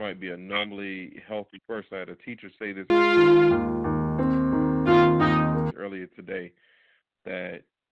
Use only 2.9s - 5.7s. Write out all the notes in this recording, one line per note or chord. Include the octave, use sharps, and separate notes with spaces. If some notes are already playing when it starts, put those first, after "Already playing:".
Already playing: G#3 F4
D#3
D#2
D#2
C4
D#3
D#2 F4
D#2 D#4
A#3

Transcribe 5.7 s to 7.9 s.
earlier today that